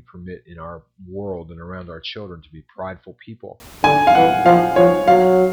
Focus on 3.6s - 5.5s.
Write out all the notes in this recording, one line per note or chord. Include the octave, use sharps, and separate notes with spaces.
D3 G#5
F5
E3 F#5
F3 F5
F3 C#5
F#3 F5